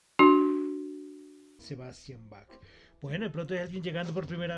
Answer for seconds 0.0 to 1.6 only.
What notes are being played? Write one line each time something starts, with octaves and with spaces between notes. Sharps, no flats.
D4 F#4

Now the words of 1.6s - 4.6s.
Sebastian Bach. Bueno, de pronto hay alguien llegando por primera